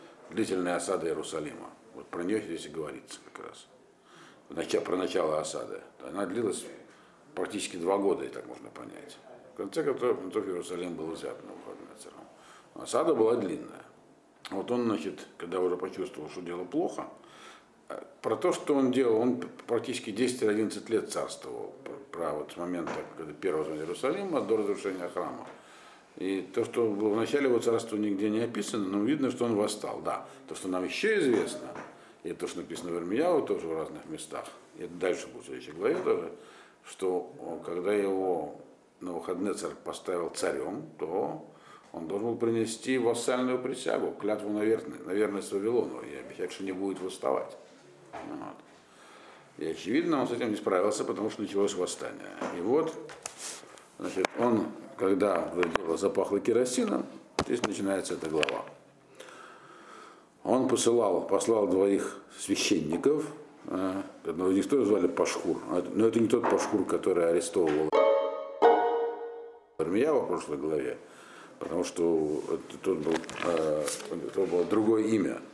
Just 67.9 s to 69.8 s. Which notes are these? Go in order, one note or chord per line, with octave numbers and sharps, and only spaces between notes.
A4 C#5 D#5
G#4 A#4 F#5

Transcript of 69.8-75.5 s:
Армиява в прошлой главе, потому что тот был, это было другое имя.